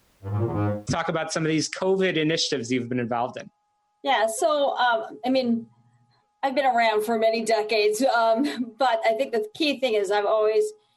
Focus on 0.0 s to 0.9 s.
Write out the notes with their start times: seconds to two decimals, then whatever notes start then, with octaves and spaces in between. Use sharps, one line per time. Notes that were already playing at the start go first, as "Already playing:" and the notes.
0.23 G2
0.30 G#2
0.38 A#2
0.45 E2
0.52 G#2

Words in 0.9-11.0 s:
talk about some of these COVID initiatives you've been involved in. Yeah, so um, I mean, I've been around for many decades, um, but I think the key thing is I've always